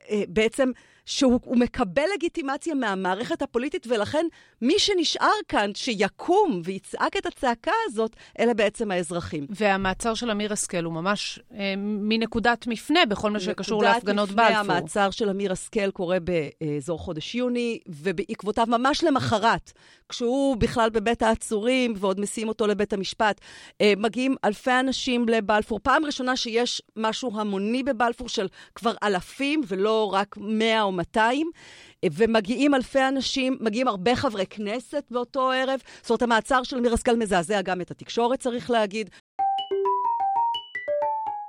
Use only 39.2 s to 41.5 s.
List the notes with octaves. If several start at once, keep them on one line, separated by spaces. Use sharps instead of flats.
G5
F#7
G4
B5
A#5
G5
A#5
F#7
B6
D5
A5
G#5